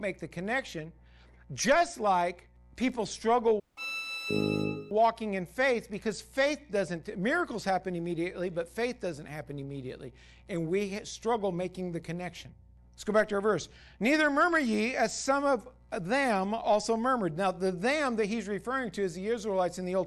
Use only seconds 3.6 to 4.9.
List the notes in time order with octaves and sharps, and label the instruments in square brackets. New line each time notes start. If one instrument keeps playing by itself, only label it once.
[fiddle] E6
[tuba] G#1 [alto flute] G#4